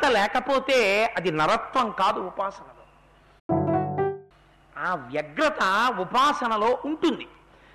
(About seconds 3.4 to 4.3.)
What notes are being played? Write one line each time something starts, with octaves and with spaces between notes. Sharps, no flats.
G2 D3 F#3 E4
E4
F#4
G4